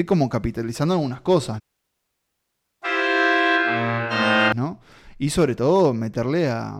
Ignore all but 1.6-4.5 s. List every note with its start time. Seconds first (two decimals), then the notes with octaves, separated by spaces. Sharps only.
2.84 E4 F4 G4 C5 E5
3.66 A#2
4.10 A2 D#4 C5 C6 F6